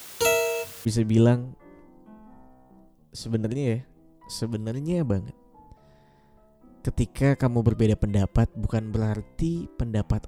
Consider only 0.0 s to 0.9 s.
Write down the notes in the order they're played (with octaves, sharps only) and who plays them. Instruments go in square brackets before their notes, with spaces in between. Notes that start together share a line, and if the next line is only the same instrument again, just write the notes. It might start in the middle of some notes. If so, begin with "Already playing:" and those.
[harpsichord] A#4 E5